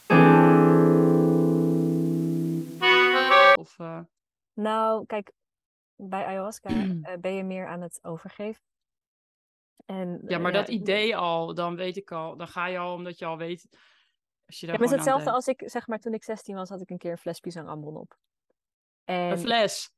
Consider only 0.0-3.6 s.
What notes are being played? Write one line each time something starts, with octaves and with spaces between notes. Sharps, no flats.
E3 C4 D4 G#4 A4
B3 F#4
C4
G4 C#5 C#6